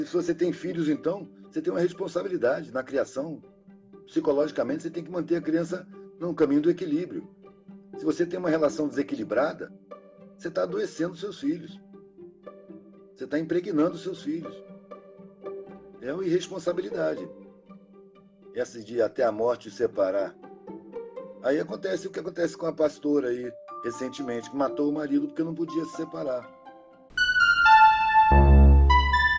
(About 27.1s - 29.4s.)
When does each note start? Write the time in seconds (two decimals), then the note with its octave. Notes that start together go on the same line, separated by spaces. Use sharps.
27.17 F#6
27.40 F6
27.65 A5
28.31 C#2
28.90 B5
29.13 A6